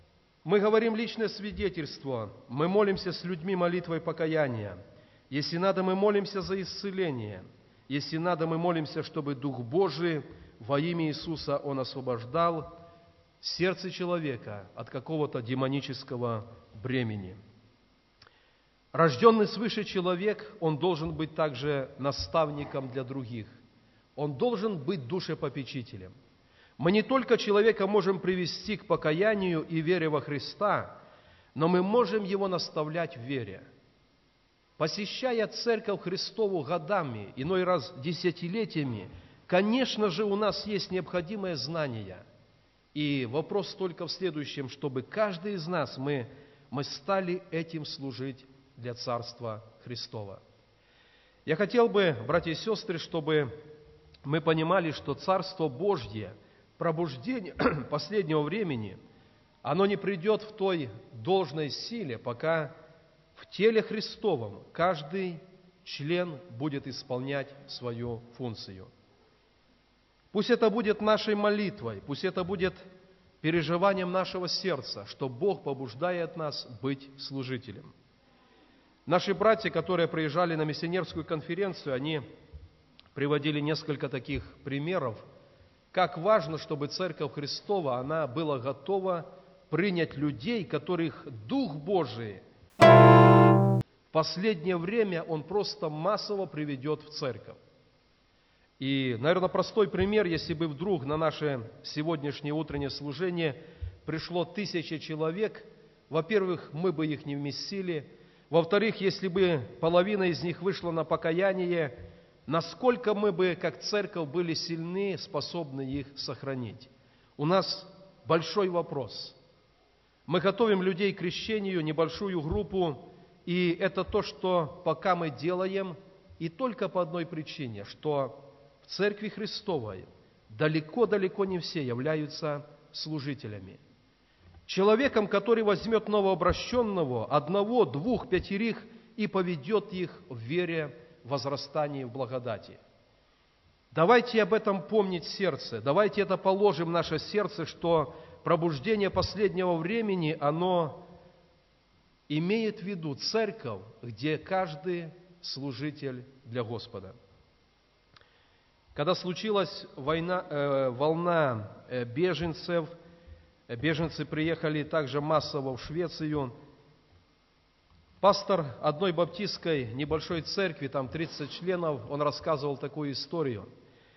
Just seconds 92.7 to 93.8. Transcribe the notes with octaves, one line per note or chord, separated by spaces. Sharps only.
B2 G3 E4 F4 A4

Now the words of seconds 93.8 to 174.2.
в последнее время Он просто массово приведет в Церковь. И, наверное, простой пример, если бы вдруг на наше сегодняшнее утреннее служение пришло тысяча человек, во-первых, мы бы их не вместили, во-вторых, если бы половина из них вышла на покаяние, насколько мы бы, как церковь, были сильны, способны их сохранить. У нас большой вопрос. Мы готовим людей к крещению, небольшую группу, и это то, что пока мы делаем, и только по одной причине, что Церкви Христовой далеко-далеко не все являются служителями. Человеком, который возьмет новообращенного, одного, двух, пятерых, и поведет их в вере возрастании в благодати. Давайте об этом помнить сердце, давайте это положим в наше сердце, что пробуждение последнего времени, оно имеет в виду церковь, где каждый служитель для Господа. Когда случилась война, э, волна э, беженцев, э, беженцы приехали также массово в Швецию– Пастор одной баптистской небольшой церкви, там 30 членов, он рассказывал такую историю.